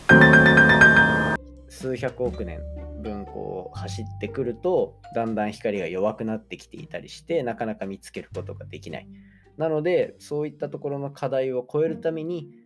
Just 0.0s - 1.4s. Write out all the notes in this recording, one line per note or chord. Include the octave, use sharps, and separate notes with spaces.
D#2 D#3 F#3 A3 C4 G6
A6
G6
A6
G6
A6
G6
G6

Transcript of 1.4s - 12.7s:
数百億年分こう走ってくるとだんだん光が弱くなってきていたりしてなかなか見つけることができない。なので、そういったところの課題を超えるために、